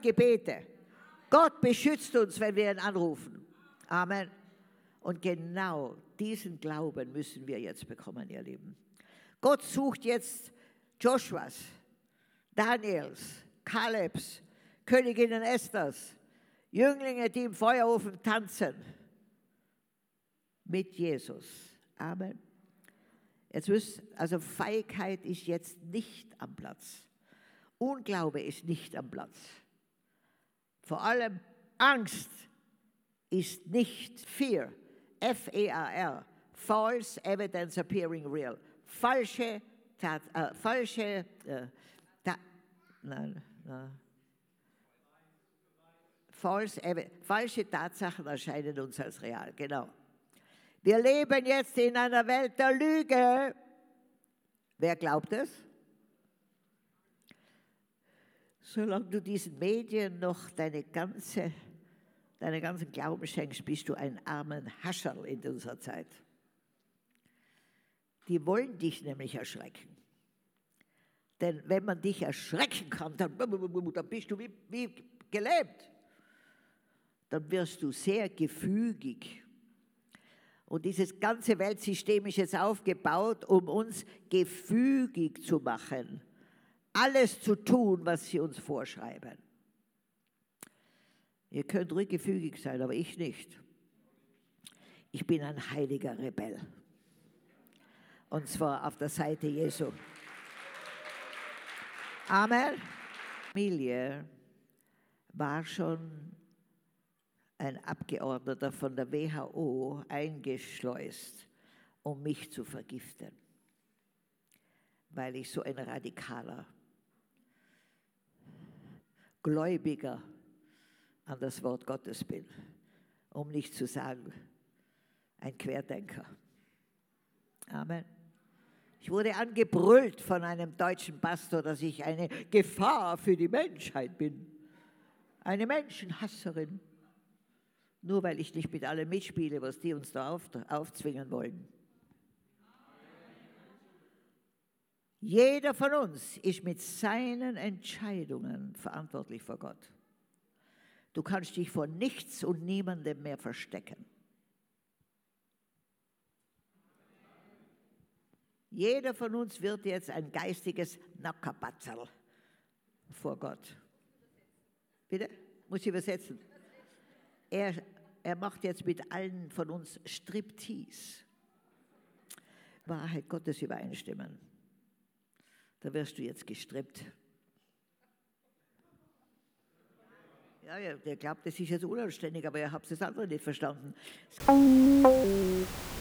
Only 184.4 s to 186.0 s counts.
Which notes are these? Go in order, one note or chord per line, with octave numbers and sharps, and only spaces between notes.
C#4
C4
C#4
C4
G3
F#3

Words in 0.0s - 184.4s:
Gebete. Gott beschützt uns, wenn wir ihn anrufen. Amen. Und genau diesen Glauben müssen wir jetzt bekommen, ihr Lieben. Gott sucht jetzt Joshuas, Daniels, Kalebs, Königinnen Esthers, Jünglinge, die im Feuerofen tanzen mit Jesus. Amen. Jetzt müsst, also Feigheit ist jetzt nicht am Platz. Unglaube ist nicht am Platz. Vor allem Angst ist nicht Fear, F-E-A-R, false evidence appearing real. Falsche, Tat, äh, falsche, äh, ta, nein, nein. False, falsche Tatsachen erscheinen uns als real, genau. Wir leben jetzt in einer Welt der Lüge. Wer glaubt es? Solange du diesen Medien noch deine ganze, deinen ganzen Glauben schenkst, bist du ein armer Hascherl in unserer Zeit. Die wollen dich nämlich erschrecken. Denn wenn man dich erschrecken kann, dann, dann bist du wie, wie gelähmt. Dann wirst du sehr gefügig. Und dieses ganze Weltsystem ist jetzt aufgebaut, um uns gefügig zu machen. Alles zu tun, was sie uns vorschreiben. Ihr könnt ruhig gefügig sein, aber ich nicht. Ich bin ein heiliger Rebell. Und zwar auf der Seite Jesu. Amen. Familie war schon ein Abgeordneter von der WHO eingeschleust, um mich zu vergiften, weil ich so ein radikaler, gläubiger an das Wort Gottes bin, um nicht zu sagen, ein Querdenker. Amen. Ich wurde angebrüllt von einem deutschen Pastor, dass ich eine Gefahr für die Menschheit bin. Eine Menschenhasserin. Nur weil ich nicht mit allem mitspiele, was die uns da auf, aufzwingen wollen. Jeder von uns ist mit seinen Entscheidungen verantwortlich vor Gott. Du kannst dich vor nichts und niemandem mehr verstecken. Jeder von uns wird jetzt ein geistiges Nackerbatzerl vor Gott. Bitte? Muss ich übersetzen? Er, er macht jetzt mit allen von uns Striptease. Wahrheit Gottes übereinstimmen. Da wirst du jetzt gestrippt. Ja, der glaubt, das ist jetzt unanständig, aber ihr habt das andere nicht verstanden. Das